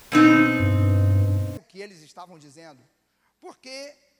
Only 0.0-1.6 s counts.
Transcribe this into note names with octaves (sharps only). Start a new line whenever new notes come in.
B2 C4 D#4
G2